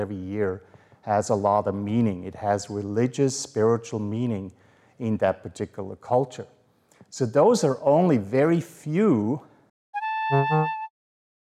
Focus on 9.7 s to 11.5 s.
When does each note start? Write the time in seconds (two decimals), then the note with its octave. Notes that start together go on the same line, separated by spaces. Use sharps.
9.94 G#5
10.01 A5
10.32 C#3
10.51 D#3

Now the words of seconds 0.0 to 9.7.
every year has a lot of meaning. It has religious, spiritual meaning in that particular culture. So those are only very few